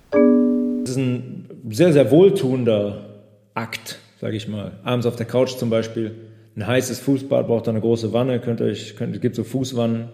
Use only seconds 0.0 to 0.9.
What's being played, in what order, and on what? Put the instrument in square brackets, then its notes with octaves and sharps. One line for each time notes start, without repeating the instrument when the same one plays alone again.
[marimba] B3 D4 G#4 D5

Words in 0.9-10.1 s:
ist ein sehr, sehr wohltuender Akt, sage ich mal. Abends auf der Couch zum Beispiel. Ein heißes Fußbad braucht eine große Wanne, könnt ihr euch, könnt, gibt so Fußwannen,